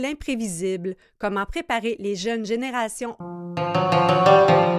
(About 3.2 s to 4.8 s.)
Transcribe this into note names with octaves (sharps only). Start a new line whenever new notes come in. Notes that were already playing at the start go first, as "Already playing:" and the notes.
Already playing: F3
F3
F#3
F3
F#3
G3
F3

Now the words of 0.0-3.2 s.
l'imprévisible, comment préparer les jeunes générations